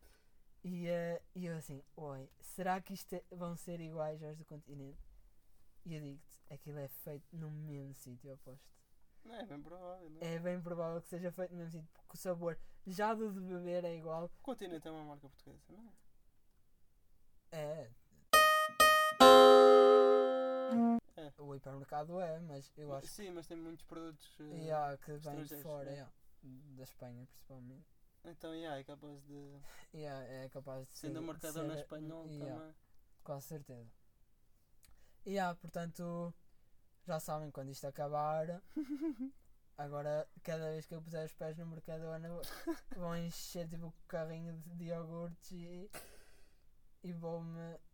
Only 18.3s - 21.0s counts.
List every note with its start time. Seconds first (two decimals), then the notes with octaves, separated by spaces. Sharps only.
18.34 D#5
18.80 D#5
19.21 C4 F4 G#4
20.70 A#3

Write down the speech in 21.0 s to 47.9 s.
o hipermercado é, mas eu acho Sim, mas tem muitos produtos. que, eh, yeah, que vem de fora, é. yeah, da Espanha principalmente. Então, yeah, é capaz de. Yeah, é capaz de Sendo ser, o de Mercadona ser- espanhol yeah. também. Com certeza. E há, portanto, já sabem quando isto acabar. Agora, cada vez que eu puser os pés no Mercadona, vão encher tipo o carrinho de, de iogurtes e, e vou-me